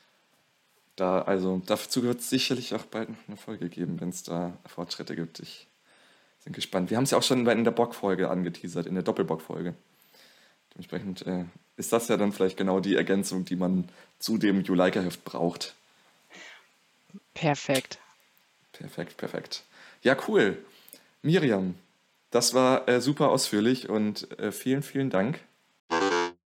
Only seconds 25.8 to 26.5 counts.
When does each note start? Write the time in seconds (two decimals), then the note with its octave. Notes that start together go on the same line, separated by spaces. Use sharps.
25.91 E2
26.00 G2
26.09 F2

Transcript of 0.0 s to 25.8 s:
Da, also, dazu wird es sicherlich auch bald noch eine Folge geben, wenn es da Fortschritte gibt. Ich bin gespannt. Wir haben es ja auch schon in der Bock-Folge angeteasert, in der Doppelbock-Folge. Dementsprechend äh, ist das ja dann vielleicht genau die Ergänzung, die man zu dem Juleika-Heft braucht. Perfekt. Perfekt, perfekt. Ja, cool. Miriam, das war äh, super ausführlich und äh, vielen, vielen Dank